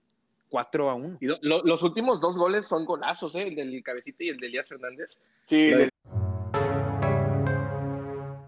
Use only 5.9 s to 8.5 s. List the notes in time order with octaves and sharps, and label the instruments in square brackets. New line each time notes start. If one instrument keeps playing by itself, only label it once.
[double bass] F#2 A2
[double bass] E2 G#2 [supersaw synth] C#3 [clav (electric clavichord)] A4
[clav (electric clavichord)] G3 C#5 E5
C5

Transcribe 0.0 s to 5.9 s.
4 a 1. Y lo- lo- los últimos dos goles son golazos, ¿eh? El del Cabecita y el de Elías Fernández. sí, Lo el